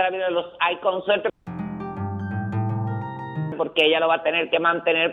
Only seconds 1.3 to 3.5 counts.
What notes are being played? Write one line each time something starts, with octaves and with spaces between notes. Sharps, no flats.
F1
G#3
G4
G2
G6
A2
A2
C3
A#4
A#5
A#5
D#3